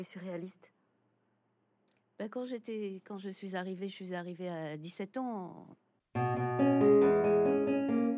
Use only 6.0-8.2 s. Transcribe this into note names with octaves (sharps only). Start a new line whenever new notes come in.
B2
B2
C#4
G#3
E2
G#3
C#4
C#4
A#3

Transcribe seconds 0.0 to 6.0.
les surréalistes? Ben, quand j'étais, quand je suis arrivée, je suis arrivée à 17 ans